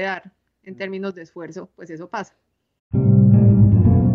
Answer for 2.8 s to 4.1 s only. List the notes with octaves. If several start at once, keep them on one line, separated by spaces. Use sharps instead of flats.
A2 C3 G3
A2 G3 G#3
B1 G#2
F#2 A#2
F#2 B2 A3 A#3
F3